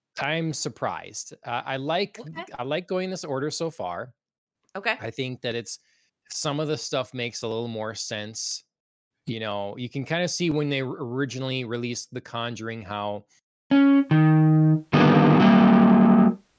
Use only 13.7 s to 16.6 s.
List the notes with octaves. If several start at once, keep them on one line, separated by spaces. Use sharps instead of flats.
C#4
D#3
D3 D#3 G3 A#3 B3
F#3 G3 A#3